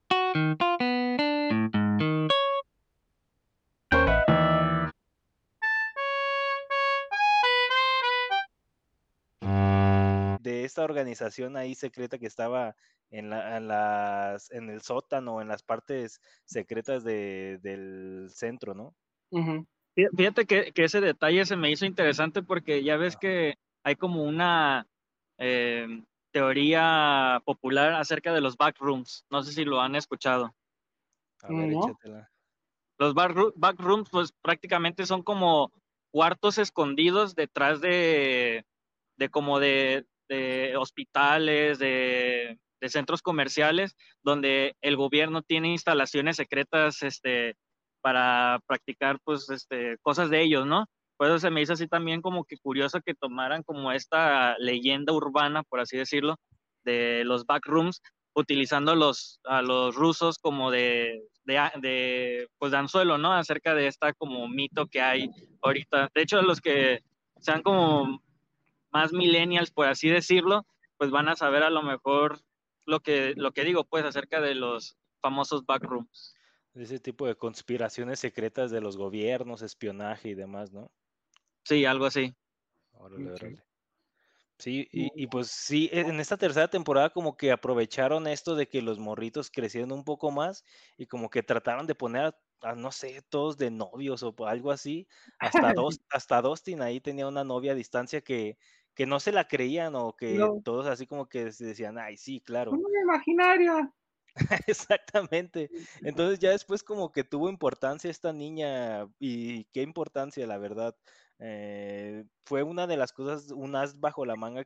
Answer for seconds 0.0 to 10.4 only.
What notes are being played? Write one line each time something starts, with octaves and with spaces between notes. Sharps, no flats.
F#4
D#3
F4
B3
D4
A2
G#2
D#3
C#5
D#2 C#4 A#4 C5 G5 C#6
A1 B4 D#5 E5 F#5
D#2 E3 D5 E5
A5
C#5
C#5
G#5
B4
C5
B4
G5
G2